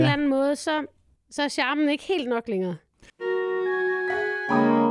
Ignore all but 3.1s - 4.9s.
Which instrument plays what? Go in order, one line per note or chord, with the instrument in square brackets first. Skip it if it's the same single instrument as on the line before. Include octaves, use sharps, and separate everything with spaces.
[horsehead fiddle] F#4 [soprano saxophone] A#4
[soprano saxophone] G#5
[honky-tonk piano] G#4 F#5 B6
[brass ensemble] D3 G#3 A#3 [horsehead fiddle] C#5 [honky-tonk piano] G5 B5 D#6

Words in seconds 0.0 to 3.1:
eller anden måde, så, så er charmen ikke helt nok længere.